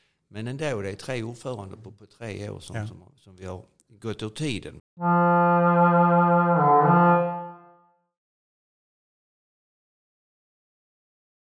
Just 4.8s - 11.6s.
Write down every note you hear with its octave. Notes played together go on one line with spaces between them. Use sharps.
F3
D3
F3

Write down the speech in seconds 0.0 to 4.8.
men ändå, det är tre ordförande på, på tre år som, Ja. som, som vi har gått ur tiden.